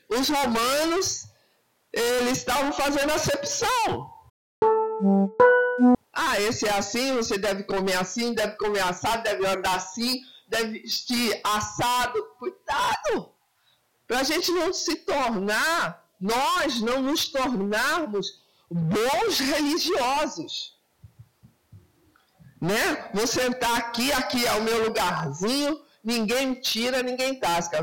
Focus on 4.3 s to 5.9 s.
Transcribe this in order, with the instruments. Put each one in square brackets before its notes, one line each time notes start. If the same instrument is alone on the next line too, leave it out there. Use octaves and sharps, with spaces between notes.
[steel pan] A4
[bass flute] G3
[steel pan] B4
[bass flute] B3